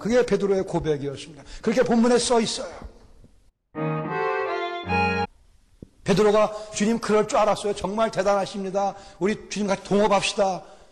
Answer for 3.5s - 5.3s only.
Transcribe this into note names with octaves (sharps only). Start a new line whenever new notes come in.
D#3 A#3 C#4 D#4
F#4 G4 A4 C5
F4 F5
F#2 G#3 A#4 G#5 F6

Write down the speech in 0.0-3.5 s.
그게 베드로의 고백이었습니다. 그렇게 본문에 써 있어요.